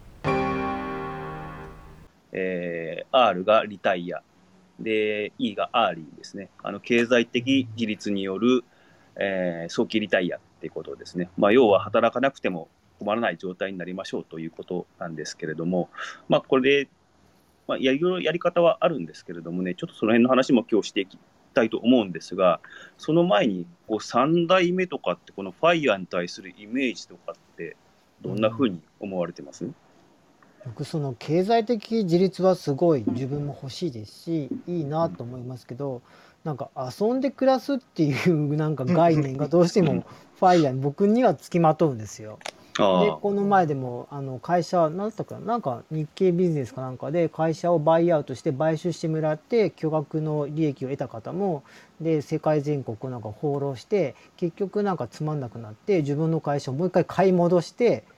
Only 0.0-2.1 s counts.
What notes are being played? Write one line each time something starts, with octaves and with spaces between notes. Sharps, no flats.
D#2 G3 C4 C#6 D7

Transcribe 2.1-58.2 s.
えー R が Retire で E が Early ですね。あの経済的自立による、えー早期リタイアっていうことですね、まあ、要は働かなくても困らない状態になりましょうということなんですけれども、まあ、これで、まあ、いろいろやり方はあるんですけれどもねちょっとその辺の話も今日していきたいと思うんですが、その前にこう3代目とかって、このファイヤーに対するイメージとかって、どんな風に思われてます、僕その経済的自立はすごい自分も欲しいですしいいなと思いますけどなんか遊んで暮らすっていうなんか概念がどうしてもファイヤーに僕にはつきまとうんですよ。であこの前でもあの会社何だったかななんか日系ビジネスかなんかで会社をバイアウトして買収してもらって巨額の利益を得た方もで世界全国なんか放浪して結局なんかつまんなくなって自分の会社をもう一回買い戻して